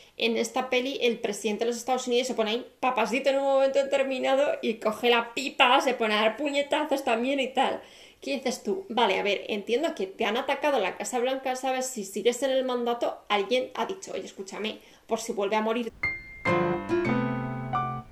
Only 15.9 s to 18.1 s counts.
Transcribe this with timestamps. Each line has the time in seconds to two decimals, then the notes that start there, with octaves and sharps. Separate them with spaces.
16.03 C7
16.45 G2 D3 F3 F#3 C5 C7
16.89 E4 F4
17.05 C3 A3 B3 C#7
17.73 F#5 D6